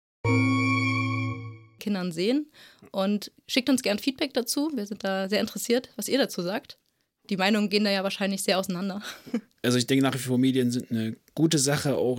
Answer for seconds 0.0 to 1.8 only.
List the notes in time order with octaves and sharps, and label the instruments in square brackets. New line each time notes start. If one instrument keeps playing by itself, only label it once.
[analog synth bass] A2 [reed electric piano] C4 A#4 [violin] C#6 D7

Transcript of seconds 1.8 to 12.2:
Kindern sehen. Und schickt uns gern Feedback dazu. Wir sind da sehr interessiert, was ihr dazu sagt. Die Meinungen gehen da ja wahrscheinlich sehr auseinander. Also ich denke nach wie vor, Medien sind eine gute Sache, auch